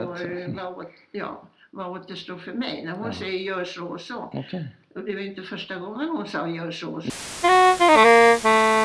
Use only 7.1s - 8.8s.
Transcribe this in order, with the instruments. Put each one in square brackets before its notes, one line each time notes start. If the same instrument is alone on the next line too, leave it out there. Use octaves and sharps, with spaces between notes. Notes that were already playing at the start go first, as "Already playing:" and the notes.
[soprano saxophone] F4
F#4
F4
D#4
A3
A#3
A3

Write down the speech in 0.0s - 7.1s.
återstår- Vad, åt- ja, vad återstår för mig? När hon Ja. säger gör så och så. Okej. Och det var inte första gången hon sa gör så och så.